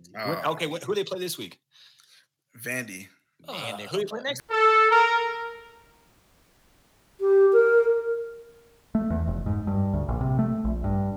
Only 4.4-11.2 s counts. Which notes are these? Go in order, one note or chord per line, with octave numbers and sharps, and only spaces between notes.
A4
A#4
G4
A#4
A3
E2
F1
G#2
G2
D2
A#1
C3
A3
A#1
G2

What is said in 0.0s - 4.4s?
Uh, okay, what, who they play this week? Vandy. man, Uh, who they play next?